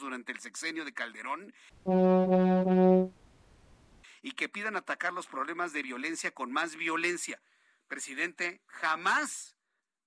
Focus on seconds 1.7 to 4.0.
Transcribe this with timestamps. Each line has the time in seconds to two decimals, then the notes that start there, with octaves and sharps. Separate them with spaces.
1.87 F#3
2.26 F#3
2.65 F#3